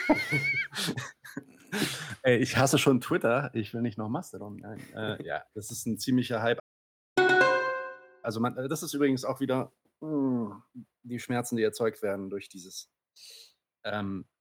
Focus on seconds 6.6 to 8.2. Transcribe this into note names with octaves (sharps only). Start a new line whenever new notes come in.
F#4
F#4
C5